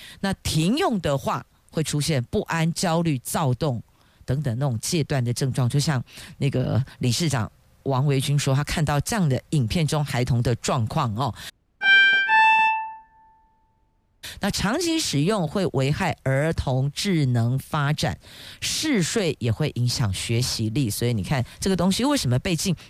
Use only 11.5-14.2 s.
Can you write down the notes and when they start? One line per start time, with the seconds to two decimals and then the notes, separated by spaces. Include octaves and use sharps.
11.83 G5
12.29 A5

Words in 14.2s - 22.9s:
那长期使用会危害儿童智能发展，嗜睡也会影响学习力，所以你看这个东西为什么被禁？